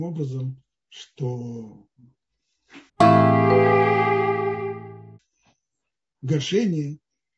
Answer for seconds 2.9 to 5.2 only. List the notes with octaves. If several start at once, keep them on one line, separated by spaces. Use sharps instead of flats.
A2 E3 A3 C4 E4 G4 G#4 F5
B4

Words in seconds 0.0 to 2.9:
образом, что